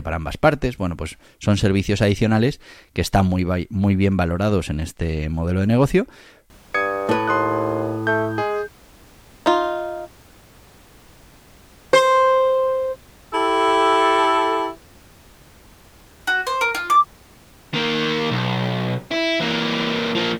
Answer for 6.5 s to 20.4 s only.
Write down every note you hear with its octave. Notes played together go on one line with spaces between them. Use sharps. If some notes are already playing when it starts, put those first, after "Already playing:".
G2 D#6 G#6 C#7
A2 B4
D#2 C6 D#6 F#6
A3 G6
G#3 G#4
D#4 F4
C5
E4 G4 A4
F#4
C5
A#4
F4
D6
D#3 A#3
B1
E4
E3 A#3
F3 A#3